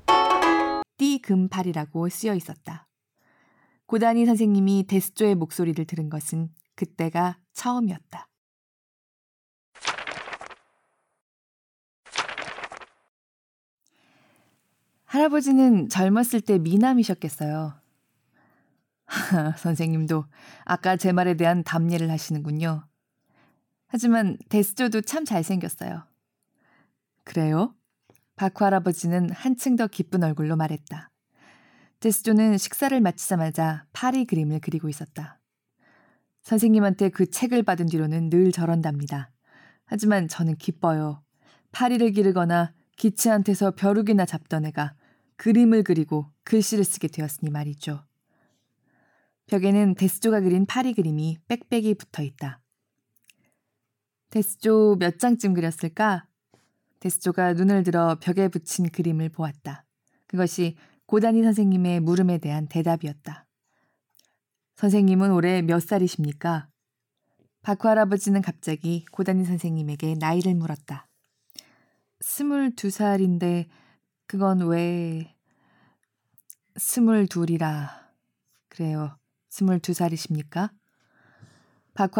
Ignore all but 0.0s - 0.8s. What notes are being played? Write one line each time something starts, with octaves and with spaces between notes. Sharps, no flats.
C#4 F#4 A4
C#4
F#4
E3 E4 G#4
C#4